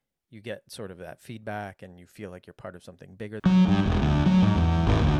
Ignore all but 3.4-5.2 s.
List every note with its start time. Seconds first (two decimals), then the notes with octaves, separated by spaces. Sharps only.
3.46 F#3
3.68 G2
3.86 E1
4.02 D2
4.26 F#3
4.42 G#2
4.56 E2
4.87 G#1
5.01 D2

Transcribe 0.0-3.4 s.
you get sort of that feedback and you feel like you're part of something bigger